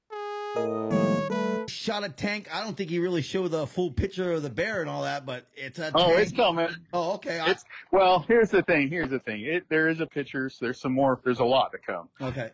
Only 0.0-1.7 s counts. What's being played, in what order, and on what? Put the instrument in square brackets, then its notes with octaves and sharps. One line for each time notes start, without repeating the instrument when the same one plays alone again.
[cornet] G#4
[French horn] A2 [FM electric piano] A#4 D#5 D#6
[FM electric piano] D#3 G3 [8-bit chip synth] F3 G#3 A#3 [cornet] C#5
[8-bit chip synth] G3 [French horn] A3 [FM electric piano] A4 [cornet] B4